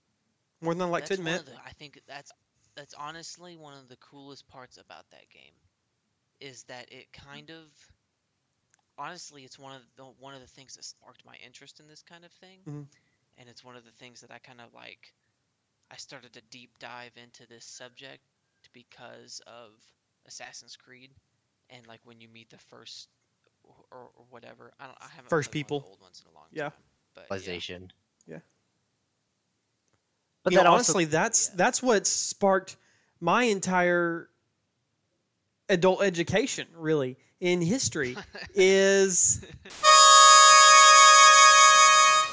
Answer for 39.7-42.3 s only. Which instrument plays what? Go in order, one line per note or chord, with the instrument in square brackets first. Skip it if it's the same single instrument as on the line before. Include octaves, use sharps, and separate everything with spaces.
[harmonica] C#5 D#5